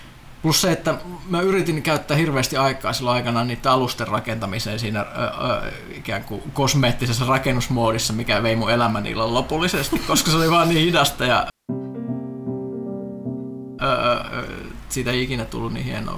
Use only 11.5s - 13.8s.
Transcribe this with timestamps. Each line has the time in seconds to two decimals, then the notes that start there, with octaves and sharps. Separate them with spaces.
11.69 C3 G3
11.95 A#3
12.08 C3
12.46 C3 G3
12.72 A#3
12.86 G3
12.99 A#3
13.24 C3 A#3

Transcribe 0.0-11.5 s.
Plus se, että mä yritin käyttää hirveästi aikaa silloin aikana niiden alusten rakentamiseen siinä ö, ö, ikään kuin kosmeettisessa rakennusmoodissa, mikä vei mun elämän illan lopullisesti, koska se oli vaan niin hidasta ja